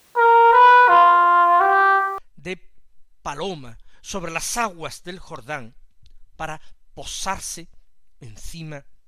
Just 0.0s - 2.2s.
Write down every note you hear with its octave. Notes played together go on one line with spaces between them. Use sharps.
A#4
B4
F4
G4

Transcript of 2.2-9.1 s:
de paloma sobre las aguas del Jordán para posarse encima